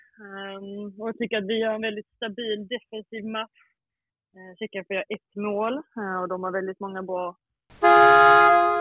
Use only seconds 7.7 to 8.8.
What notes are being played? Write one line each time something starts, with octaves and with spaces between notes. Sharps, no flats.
F4 G#4